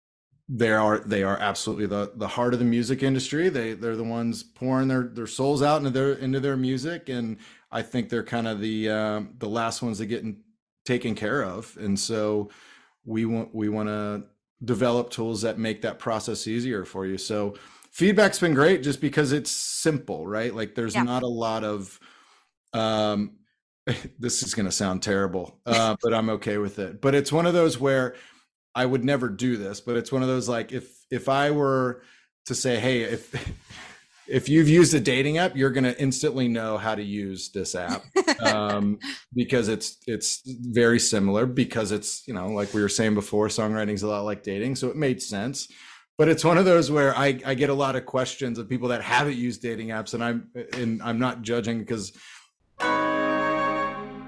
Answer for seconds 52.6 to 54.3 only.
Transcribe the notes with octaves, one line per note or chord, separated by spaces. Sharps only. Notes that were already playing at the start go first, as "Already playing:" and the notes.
G1 B2 G#3 C4 D#4 B4 C#5 C#6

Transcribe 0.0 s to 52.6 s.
they are they are absolutely the the heart of the music industry. They they're the ones pouring their their souls out into their into their music, and I think they're kind of the uh, the last ones that get taken care of. And so we want we want to develop tools that make that process easier for you. So feedback's been great just because it's simple, right? Like there's yeah. not a lot of um this is going to sound terrible, uh, but I'm okay with it. But it's one of those where I would never do this, but it's one of those like if if I were to say, hey, if if you've used a dating app, you're going to instantly know how to use this app um, because it's it's very similar. Because it's you know like we were saying before, songwriting is a lot like dating, so it made sense but it's one of those where I, I get a lot of questions of people that haven't used dating apps and I'm and I'm not judging because